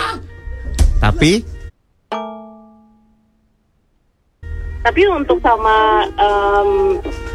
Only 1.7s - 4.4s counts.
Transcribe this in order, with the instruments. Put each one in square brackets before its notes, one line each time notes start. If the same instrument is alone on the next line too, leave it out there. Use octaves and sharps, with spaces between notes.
[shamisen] A3 A#4 [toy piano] G#5 D6